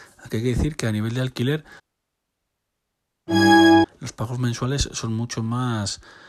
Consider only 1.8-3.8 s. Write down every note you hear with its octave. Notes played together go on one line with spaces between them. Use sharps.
G2 E4 G#5 G#6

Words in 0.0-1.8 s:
Aquí hay que decir que a nivel de alquiler,